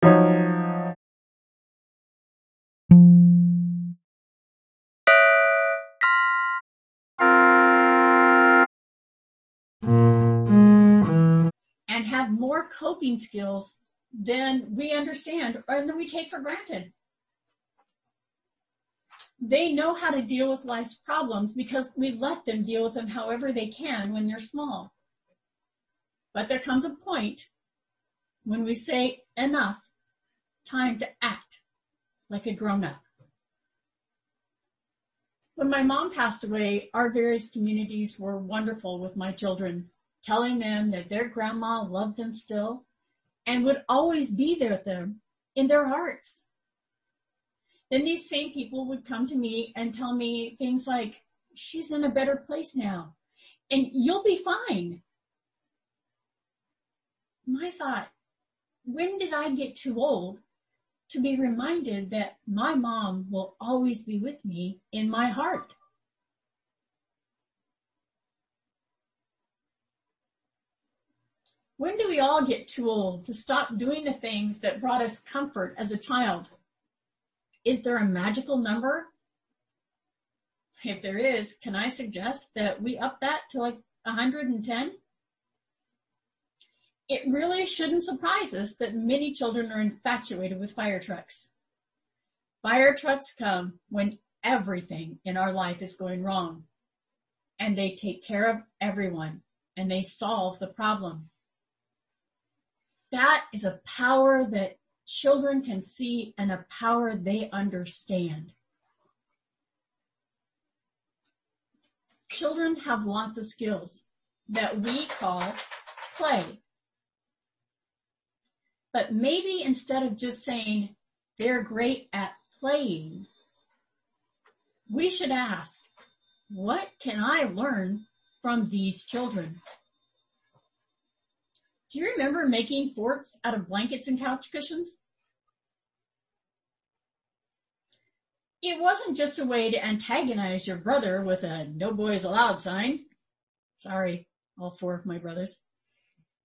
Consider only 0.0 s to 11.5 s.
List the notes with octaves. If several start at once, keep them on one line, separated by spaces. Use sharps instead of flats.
F3 F#3 D#4 C#5
F3
C#5 E5 D#6 F#6 B6 D7
C6 F6 A#6 B6
C4 F4 A#4 F5
A#2
G#3
E3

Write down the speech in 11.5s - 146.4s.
and have more coping skills than we understand or than we take for granted they know how to deal with life's problems because we let them deal with them however they can when they're small. But there comes a point when we say enough, time to act like a grown up. When my mom passed away, our various communities were wonderful with my children, telling them that their grandma loved them still and would always be there with them in their hearts then these same people would come to me and tell me things like, she's in a better place now and you'll be fine. My thought, when did I get too old to be reminded that my mom will always be with me in my heart? When do we all get too old to stop doing the things that brought us comfort as a child? Is there a magical number? If there is, can I suggest that we up that to like 110? It really shouldn't surprise us that many children are infatuated with fire trucks. Fire trucks come when everything in our life is going wrong and they take care of everyone and they solve the problem. That is a power that children can see and a power they understand. Children have lots of skills that we call play. But maybe instead of just saying they're great at playing, we should ask, what can I learn from these children? Do you remember making forts out of blankets and couch cushions? It wasn't just a way to antagonize your brother with a no boys allowed sign. Sorry, all four of my brothers.